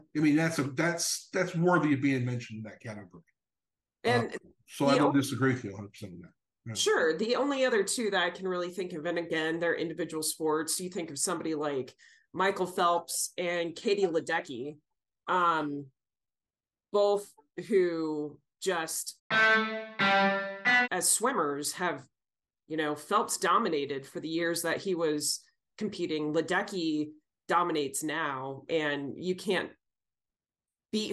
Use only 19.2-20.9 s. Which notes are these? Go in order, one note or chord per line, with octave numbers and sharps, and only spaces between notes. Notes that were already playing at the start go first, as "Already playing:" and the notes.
A3
G3
B3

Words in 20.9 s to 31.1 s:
as swimmers have, you know, Phelps dominated for the years that he was competing. Ledecky dominates now, and you can't beat